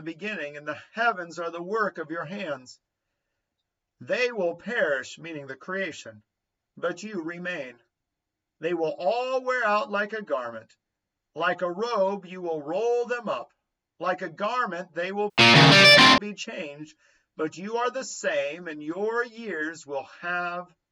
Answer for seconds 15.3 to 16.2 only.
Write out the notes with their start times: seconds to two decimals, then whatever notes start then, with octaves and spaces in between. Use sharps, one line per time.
15.39 A#2
15.55 D#2 C#3
15.72 G3
15.85 D5
15.98 D2 C4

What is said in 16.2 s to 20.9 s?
be changed. But you are the same, and your years will have